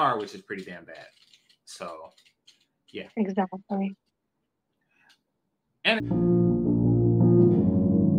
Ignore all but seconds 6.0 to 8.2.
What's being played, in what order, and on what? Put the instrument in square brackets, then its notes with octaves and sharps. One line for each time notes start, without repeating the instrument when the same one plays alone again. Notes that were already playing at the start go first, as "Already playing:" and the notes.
Already playing: [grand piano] A#1
A#2 F3
A#1
A#2 F3
A#1
A#2 F3
A#1
A#2 F3
G#1
F#2 D#3
G#1
D#3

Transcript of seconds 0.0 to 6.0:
are which is pretty damn bad so yeah. Exactly. and